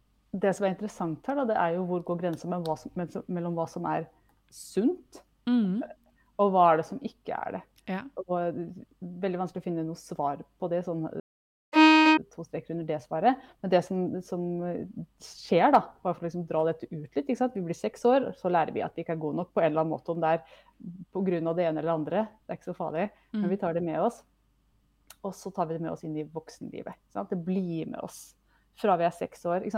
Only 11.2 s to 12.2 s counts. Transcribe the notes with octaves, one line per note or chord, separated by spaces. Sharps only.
D#4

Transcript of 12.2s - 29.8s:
to streker under det svaret. Men det som, som skjer, da, bare for å liksom dra dette ut litt? Vi blir seks år, så lærer vi at vi ikke er gode nok på en eller annen måte, om det er pga. det ene eller andre. Det er ikke så farlig. Men vi tar det med oss. Og så tar vi det med oss inn i voksenlivet. Det blir med oss fra vi er seks år.